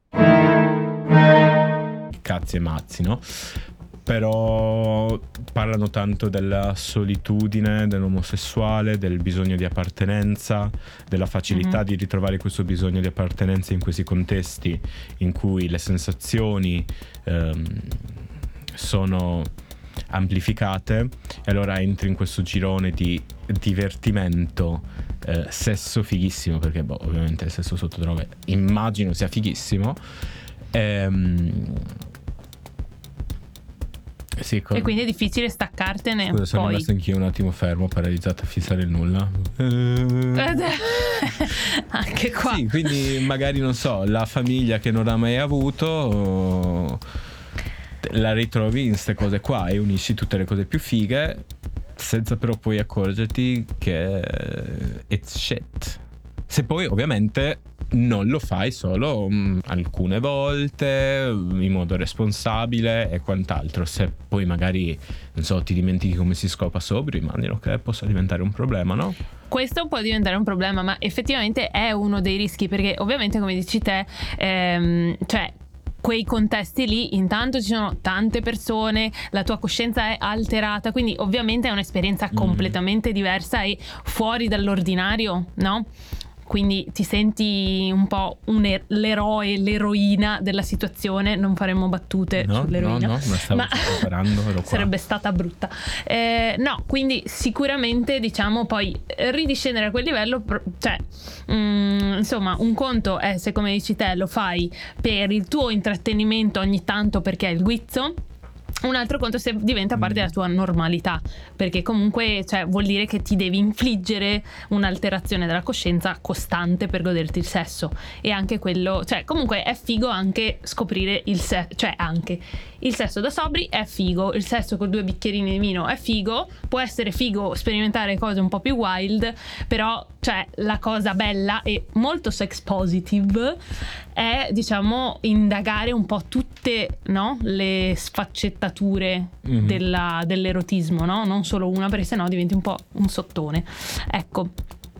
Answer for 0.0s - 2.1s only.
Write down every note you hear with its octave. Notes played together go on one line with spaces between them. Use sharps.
D#3 A3 E4
D#3 A3 D#4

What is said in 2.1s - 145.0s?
cazzi e mazzi, no? Però parlano tanto della solitudine dell'omosessuale, del bisogno di appartenenza, della facilità Mhm. di ritrovare questo bisogno di appartenenza in questi contesti in cui le sensazioni ehm, sono amplificate e allora entri in questo girone di divertimento eh, sesso fighissimo perché boh, ovviamente il sesso sotto droghe immagino sia fighissimo Ehm, sì, con- E quindi è difficile staccartene Scusa, sono poi. rimasto anch'io un attimo fermo, paralizzato a fissare il nulla. Anche qua. Sì, quindi magari non so, la famiglia che non ha mai avuto la ritrovi in queste cose qua e unisci tutte le cose più fighe senza però poi accorgerti che it's shit. Se poi ovviamente non lo fai solo mm, alcune volte mm, in modo responsabile e quant'altro. Se poi magari, non so, ti dimentichi come si scopa sobrio, immagino che possa diventare un problema, no? Questo può diventare un problema, ma effettivamente è uno dei rischi perché ovviamente come dici te, ehm, cioè quei contesti lì intanto ci sono tante persone, la tua coscienza è alterata, quindi ovviamente è un'esperienza Mm. completamente diversa e fuori dall'ordinario, no? Quindi ti senti un po' un er- l'eroe, l'eroina della situazione, non faremo battute no, no, sull'eroina. no, stavo Ma-. Sarebbe stata brutta. Eh, no, quindi sicuramente diciamo poi ridiscendere a quel livello, cioè mm, insomma un conto è se come dici te lo fai per il tuo intrattenimento ogni tanto perché hai il guizzo. Un altro conto se diventa parte della tua normalità, perché comunque cioè, vuol dire che ti devi infliggere un'alterazione della coscienza costante per goderti il sesso. E anche quello, cioè comunque è figo anche scoprire il sesso, cioè anche il sesso da sobri è figo, il sesso con due bicchierini di vino è figo, può essere figo sperimentare cose un po' più wild, però cioè la cosa bella e molto sex positive è diciamo indagare un po' tutte no, le sfaccettature Mhm. della- dell'erotismo, no? non solo una perché sennò diventi un po' un sottone. Ecco.